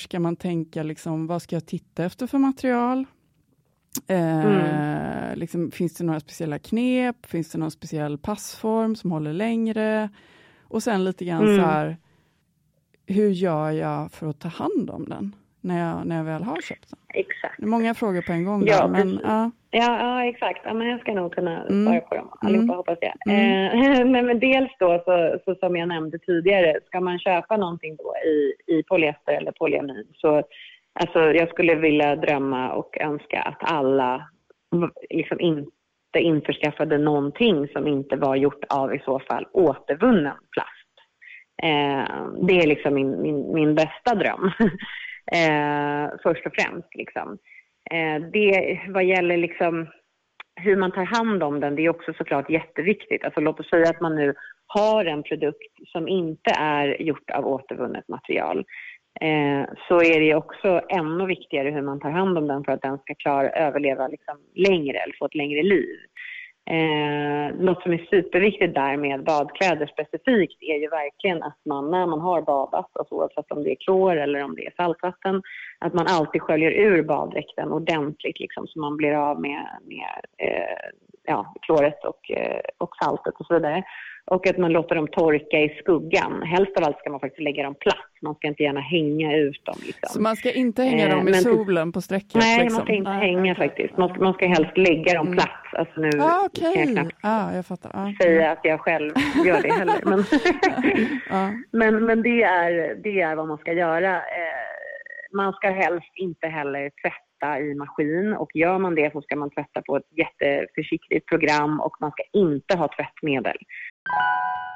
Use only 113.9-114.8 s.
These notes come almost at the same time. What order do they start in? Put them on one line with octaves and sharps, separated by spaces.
G6 B5 G#5 F#5 F#6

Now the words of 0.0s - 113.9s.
ska man tänka, liksom, vad ska jag titta efter för material? Eh, liksom, finns det några speciella knep? Finns det någon speciell passform som håller längre? Och sen lite grann Mm. så här, hur gör jag för att ta hand om den när jag, när jag väl har köpt den? Exakt. Många frågor på en gång. Ja, där, men, ja, Ja, ja exakt. Ja, men jag ska nog kunna Mm. svara på dem allihopa, Mm. hoppas jag. Mm. Eh, men, men dels då, så, så som jag nämnde tidigare, ska man köpa någonting då i, i polyester eller polyamid så alltså, jag skulle vilja drömma och önska att alla liksom inte införskaffade någonting som inte var gjort av i så fall återvunnen plast. Eh, det är liksom min, min, min bästa dröm. eh, först och främst. Liksom. Eh, det, vad gäller liksom hur man tar hand om den, det är också såklart jätteviktigt. Alltså, låt oss säga att man nu har en produkt som inte är gjort av återvunnet material. Eh, så är det också ännu viktigare hur man tar hand om den för att den ska klara överleva liksom längre eller få ett längre liv. Eh, något som är superviktigt där med badkläder specifikt är ju verkligen att man när man har badat, alltså oavsett om det är klor eller om det är saltvatten, att man alltid sköljer ur baddräkten ordentligt liksom, så man blir av med, med eh, ja, kloret och, eh, och saltet och så vidare. Och att man låter dem torka i skuggan. Helst av allt ska man faktiskt lägga dem platt. Man ska inte gärna hänga ut dem. Liksom. så man ska inte hänga Eh, dem i men- solen på strecket? Nej, liksom. man ska inte Nej, hänga okej. faktiskt. Man ska, man ska helst lägga dem Mm. platt. Alltså nu Ah, kan jag knappt ah, jag fattar. Ah. säga att jag själv gör det heller. Men, Ja. men, men det, är, det är vad man ska göra. Eh, man ska helst inte heller tvätta i maskin och gör man det så ska man tvätta på ett jätteförsiktigt program och man ska inte ha tvättmedel.